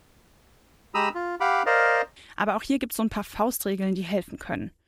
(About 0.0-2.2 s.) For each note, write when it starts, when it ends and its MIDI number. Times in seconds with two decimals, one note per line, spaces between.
0.94 1.09 56
0.94 1.09 67
0.94 1.09 82
0.94 1.09 83
0.94 1.09 87
0.94 1.09 88
1.15 1.35 65
1.40 1.63 67
1.40 1.63 77
1.40 1.63 78
1.40 1.63 83
1.40 1.63 86
1.66 2.02 70
1.66 2.02 72
1.66 2.02 74
1.66 2.02 75
1.66 2.02 77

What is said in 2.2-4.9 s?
Aber auch hier gibt es so ein paar Faustregeln, die helfen können.